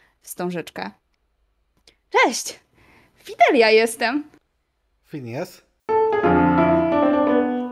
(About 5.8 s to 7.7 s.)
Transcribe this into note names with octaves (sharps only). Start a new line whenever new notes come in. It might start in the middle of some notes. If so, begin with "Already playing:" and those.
A4
G#4
F2 D3 F3 F4
E4
D4
C4
D4
B3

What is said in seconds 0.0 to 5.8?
wstążeczkę. Cześć! Fidelia jestem! Phineas,